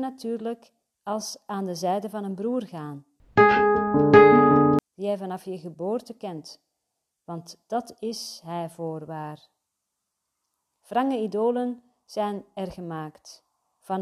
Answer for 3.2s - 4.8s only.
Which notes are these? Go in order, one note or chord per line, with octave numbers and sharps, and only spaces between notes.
G#3 G#4
G#3
G#3
D3
D3 G#4
B3
D3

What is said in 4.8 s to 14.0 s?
die hij vanaf je geboorte kent, want dat is hij voorwaar. Wrange idolen zijn er gemaakt, van